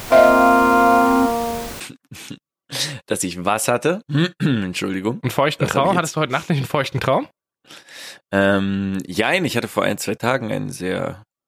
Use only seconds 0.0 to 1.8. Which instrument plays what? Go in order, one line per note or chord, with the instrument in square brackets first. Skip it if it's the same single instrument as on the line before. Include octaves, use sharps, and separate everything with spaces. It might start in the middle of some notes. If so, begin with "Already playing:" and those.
[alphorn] A#3 [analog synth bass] C4 [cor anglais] F4 [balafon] D#5 E5